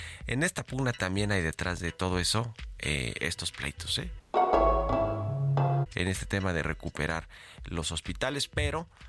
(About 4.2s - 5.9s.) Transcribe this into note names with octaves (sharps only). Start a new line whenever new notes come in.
F#4 A#4 F#5
G#1 E4 C#5
G#2 C#4 E4
C#3
C#3 F3